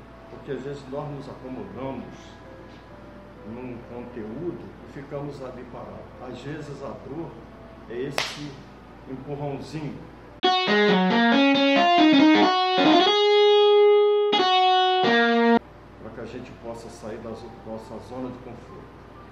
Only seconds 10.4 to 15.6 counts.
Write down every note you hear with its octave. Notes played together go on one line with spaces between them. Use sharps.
F#4
G#3
F#3
A#3
C#4
C#4
F4
D#4
C#4
D#4
G#4
F#4
C#4
D#4
F4
F#4
G#4
G#4
F#4
A#3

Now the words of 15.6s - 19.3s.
para que a gente possa sair da nossa zona de conforto.